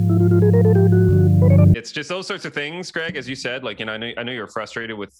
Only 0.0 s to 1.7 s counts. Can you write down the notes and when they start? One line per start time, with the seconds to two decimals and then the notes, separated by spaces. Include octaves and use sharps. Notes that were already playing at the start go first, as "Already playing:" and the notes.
Already playing: G#2 F3
0.09 E4
0.20 F4
0.31 F4
0.42 G#4
0.53 A#4
0.65 A4
0.75 G4
0.92 F#4
1.09 G2 D3 F3
1.42 B4
1.50 C#5
1.58 D5